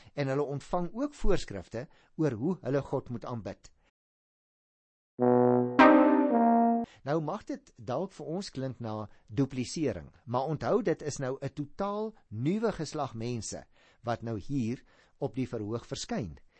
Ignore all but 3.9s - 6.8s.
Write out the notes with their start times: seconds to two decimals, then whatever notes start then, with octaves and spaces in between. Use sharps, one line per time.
5.20 B2
5.79 C4 D4 D#4 G4
6.31 A#3